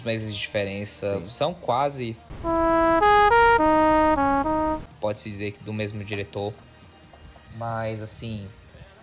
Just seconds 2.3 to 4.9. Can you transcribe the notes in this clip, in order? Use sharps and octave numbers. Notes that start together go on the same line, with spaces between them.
E4
G#4
A#4
D#4
C#4
D#4